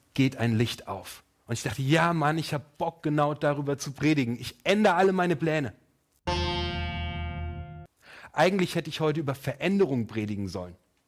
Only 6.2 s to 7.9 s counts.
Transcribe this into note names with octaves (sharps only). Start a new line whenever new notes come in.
E1 D#2 F3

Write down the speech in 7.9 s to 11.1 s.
Eigentlich hätte ich heute über Veränderung predigen sollen.